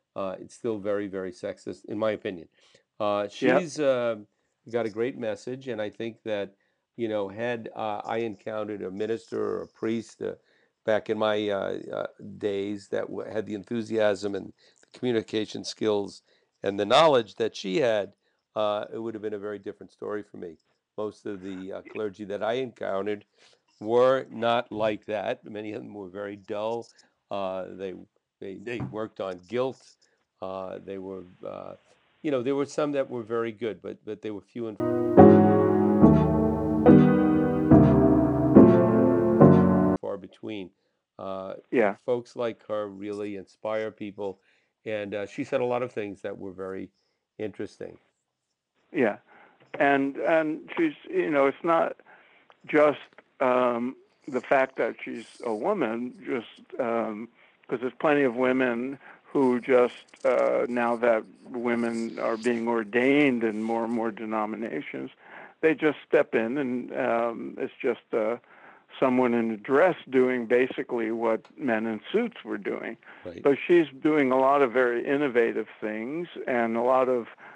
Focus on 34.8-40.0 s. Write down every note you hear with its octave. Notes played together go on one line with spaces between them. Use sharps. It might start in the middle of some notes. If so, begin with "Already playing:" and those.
Already playing: A#2 B3 D#4
G#2 E3 G#3 C#4 F#4
D#2 D#3 F#3 A3
D#3 G3 B3
D2 C3 D#3 G3 A#3
A#2 F#3 A3 C4
F#2 D3 F#3 A#3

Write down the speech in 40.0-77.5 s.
far between. Uh, yeah, folks like her really inspire people, and uh, she said a lot of things that were very interesting. Yeah, and and she's, you know, it's not just um, the fact that she's a woman, just because um, there's plenty of women who just uh, now that women are being ordained in more and more denominations, they just step in and um, it's just uh, someone in a dress doing basically what men in suits were doing. Right. So she's doing a lot of very innovative things and a lot of